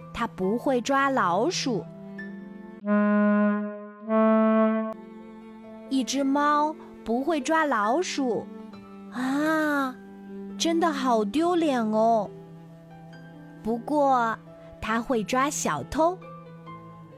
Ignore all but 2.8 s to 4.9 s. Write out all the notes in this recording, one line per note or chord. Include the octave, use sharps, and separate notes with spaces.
G#3
A3